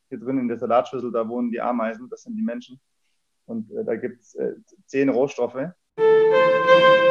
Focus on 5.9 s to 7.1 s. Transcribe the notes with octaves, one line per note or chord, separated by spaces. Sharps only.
A4
C5
C5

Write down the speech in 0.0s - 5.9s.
hier drin in der Salatschüssel, da wohnen die Ameisen, das sind die Menschen. Und äh, da gibt's äh, zehn Rohstoffe